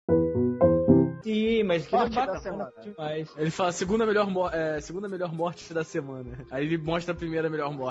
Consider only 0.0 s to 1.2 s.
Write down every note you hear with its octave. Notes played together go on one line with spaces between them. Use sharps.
E2 B4
B2
E2 C5
C3 E3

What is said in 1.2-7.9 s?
Sim, mas que Morte bacana demais. Ele fala segunda melhor, é, segunda melhor morte da semana. Aí ele mostra a primeira melhor morte.